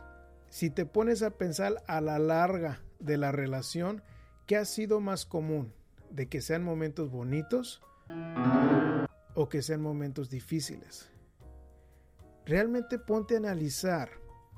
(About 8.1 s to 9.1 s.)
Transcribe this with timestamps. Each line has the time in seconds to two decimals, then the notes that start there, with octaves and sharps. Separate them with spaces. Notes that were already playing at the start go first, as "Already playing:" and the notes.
Already playing: E3
8.36 B2
8.44 C3
8.53 C#3
8.62 D3
8.69 D#3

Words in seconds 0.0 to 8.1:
si te pones a pensar a la larga de la relación, ¿qué ha sido más común? ¿De que sean momentos bonitos